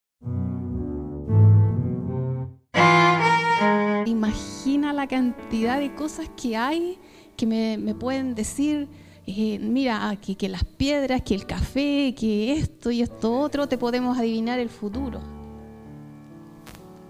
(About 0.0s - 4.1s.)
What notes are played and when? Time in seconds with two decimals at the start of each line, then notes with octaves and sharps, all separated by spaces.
0.24 F#2 B2
0.75 D2
1.28 G#2 B2 E3 A3
1.67 F#1 F#2 B2
2.05 C3
2.75 E3 F4
3.22 A#4
3.57 G#3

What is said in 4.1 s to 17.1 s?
imagina la cantidad de cosas que hay que me, pueden decir, eh, mira, que, que las piedras, que el café, que esto y esto otro, te podemos adivinar el futuro.